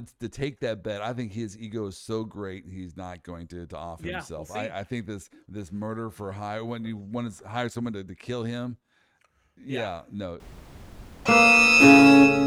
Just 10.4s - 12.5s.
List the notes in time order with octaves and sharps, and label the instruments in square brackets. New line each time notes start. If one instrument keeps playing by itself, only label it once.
[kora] A#3 B4 [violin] D#6 E6
[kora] A2 C#3 [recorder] C#4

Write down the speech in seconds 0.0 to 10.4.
to, to take that bet. I think his ego is so great he's not going to to off Yeah, we'll himself. I, I think this this murder for hire when you want to hire someone to, to kill him. Yeah. no.